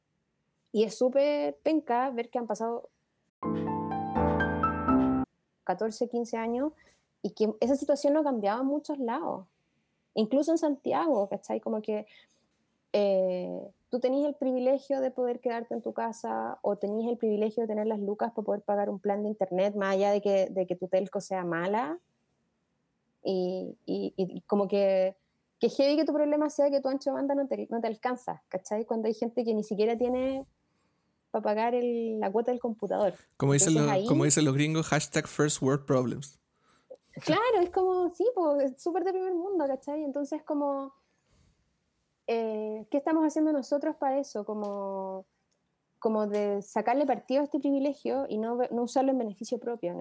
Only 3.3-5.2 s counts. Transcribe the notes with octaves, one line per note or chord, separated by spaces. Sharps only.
G2 E3 A3 C6
A5
G5
E2 E3 A3 D4 A5
G6
E6
C2 C3 G3 C4 E6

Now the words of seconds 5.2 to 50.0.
14, 15 años y que esa situación no ha cambiado en muchos lados, incluso en Santiago, ¿cachai? Como que eh, tú tenías el privilegio de poder quedarte en tu casa o tenías el privilegio de tener las lucas para poder pagar un plan de internet más allá de que, de que tu telco sea mala. Y, y, como que, que heavy que tu problema sea que tu ancho banda no te, no te alcanza, ¿cachai? Cuando hay gente que ni siquiera tiene para pagar el, la cuota del computador. Como dicen, los, como dicen los gringos, hashtag first world problems. Claro, es como, sí, pues, súper de primer mundo, ¿cachai? Entonces como eh, ¿qué estamos haciendo nosotros para eso? Como, como de sacarle partido a este privilegio y no, no usarlo en beneficio propio, en